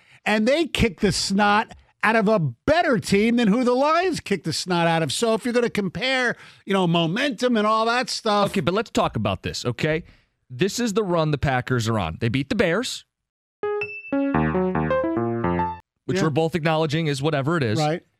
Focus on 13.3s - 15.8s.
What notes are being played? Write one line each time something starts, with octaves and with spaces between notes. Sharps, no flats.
G#4
E7
C#4
D#2
F#3
D#2
C5
E4
A#2
F2
A5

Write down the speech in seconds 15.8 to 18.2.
which yeah. we're both acknowledging is whatever it is. Right.